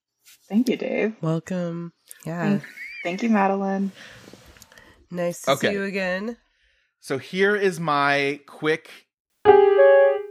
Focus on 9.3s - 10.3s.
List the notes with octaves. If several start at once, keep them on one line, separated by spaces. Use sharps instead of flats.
G4 G#4
C#5